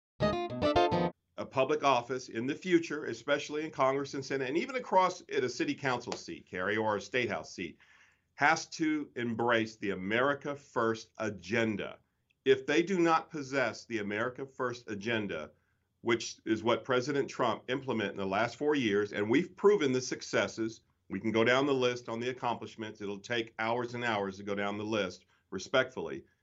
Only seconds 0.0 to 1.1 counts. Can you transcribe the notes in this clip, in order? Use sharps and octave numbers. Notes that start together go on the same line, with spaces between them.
D2 D#3 G#3 D#5
F4
B2
B3 D4 A4 D5 E5
F4 A4 C5 D#5 F5
E2 D#3 F3 B3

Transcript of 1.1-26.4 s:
a public office in the future, especially in Congress and Senate, and even across at a city council seat, Carrie, or a state house seat, has to embrace the America First agenda. If they do not possess the America First agenda, which is what President Trump implemented in the last four years, and we've proven the successes. We can go down the list on the accomplishments. It'll take hours and hours to go down the list, respectfully.